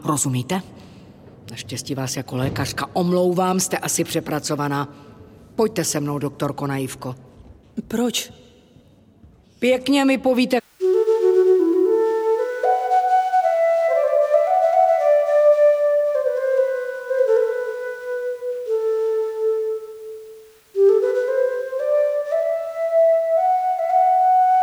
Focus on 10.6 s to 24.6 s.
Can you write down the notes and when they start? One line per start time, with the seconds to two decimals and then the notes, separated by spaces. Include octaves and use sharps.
10.81 F#4
10.94 A4
11.07 A4
11.21 F#4
11.34 F#4
11.46 F#4
11.60 E4
11.73 F#4
11.86 A4
12.38 B4
12.64 F#5
12.91 F#5
13.08 F#5
13.33 F#5
13.43 E5
13.89 C5
13.95 D5
14.04 C5
14.08 D5
14.22 D5
14.34 E5
14.47 F#5
14.61 E5
14.73 F#5
14.87 E5
14.99 D5
15.26 D5
15.52 D5
16.04 D5
16.15 C5
16.26 B4
16.37 C5
16.57 B4
17.10 C5
17.19 B4
17.27 A4
17.37 B4
18.67 A4
20.75 G4
20.89 A4
21.02 B4
21.15 B4
21.28 C5
21.80 D5
22.25 D5
22.32 E5
23.37 F#5
23.79 E5
23.90 F#5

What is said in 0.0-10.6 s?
rozumíte? Naštěstí vás jako lékařka omlouvám, jste asi přepracovaná. Pojďte se mnou, doktorko Naivko. Proč? Pěkně mi povíte